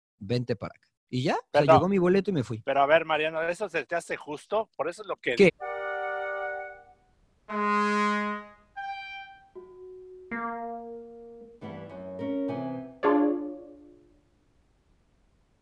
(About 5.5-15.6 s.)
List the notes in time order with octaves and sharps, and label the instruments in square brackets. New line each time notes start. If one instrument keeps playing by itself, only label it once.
[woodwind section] G4 A#4 D5 F#5
[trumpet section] G#3
G5
[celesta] F#4
[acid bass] A#3
[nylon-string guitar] G2 E3 G3 B3
F#2
C#4 A#4
C3 E3 B3 G#5
[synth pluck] D4 F4 G#4 C#5 D5